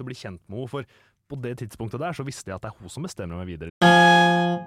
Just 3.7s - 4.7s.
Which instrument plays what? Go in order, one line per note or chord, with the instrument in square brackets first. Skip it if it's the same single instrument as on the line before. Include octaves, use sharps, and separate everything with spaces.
[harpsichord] F3 [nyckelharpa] G#5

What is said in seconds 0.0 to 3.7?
til å bli kjent med henne. For på det tidspunktet der så visste jeg at det er hun som bestemmer meg videre